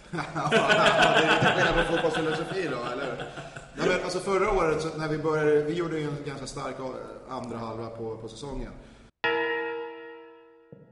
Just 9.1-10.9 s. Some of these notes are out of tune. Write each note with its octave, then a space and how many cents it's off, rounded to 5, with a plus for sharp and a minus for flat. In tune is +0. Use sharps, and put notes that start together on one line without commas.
E4 +5 A#4 +10 G#5 +45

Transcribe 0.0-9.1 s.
det är lite skillnad på fotbollsfilosofi då, eller? Nej, men alltså förra året så när vi började, vi gjorde ju en ganska stark a- andra halva på, på säsongen.